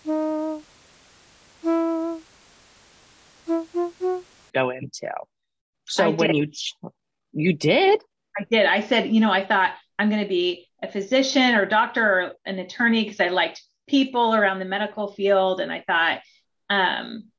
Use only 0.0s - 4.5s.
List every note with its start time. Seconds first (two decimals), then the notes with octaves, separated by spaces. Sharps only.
0.06 D#4
1.64 E4
3.48 E4
3.74 F4
4.01 F#4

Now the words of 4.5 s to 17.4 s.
go into? So, I when did. you you did, I did. I said, you know, I thought I'm going to be a physician or doctor or an attorney because I liked people around the medical field, and I thought um,